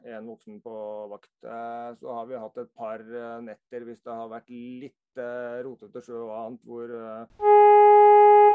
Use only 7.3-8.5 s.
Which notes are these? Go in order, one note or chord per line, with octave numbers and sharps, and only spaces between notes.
G#4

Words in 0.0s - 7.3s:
En voksen på vakt. så har vi hatt et par netter hvis det har vært litt rotete sjø og annet, hvor